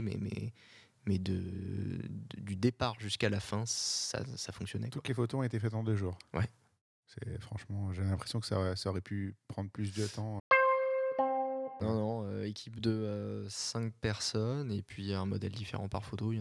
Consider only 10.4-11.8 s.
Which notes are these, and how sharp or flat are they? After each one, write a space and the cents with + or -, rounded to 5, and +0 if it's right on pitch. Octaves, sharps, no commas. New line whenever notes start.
C5 +10
C4 +20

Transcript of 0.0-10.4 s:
mais, mais, mais de, de- du départ jusqu'à la fin, ça, ça fonctionnait. quoi. Toutes les photos ont été faites en deux jours. Ouais. C'est franchement, j'ai l'impression que ça, aurait- ça aurait pu prendre plus de temps.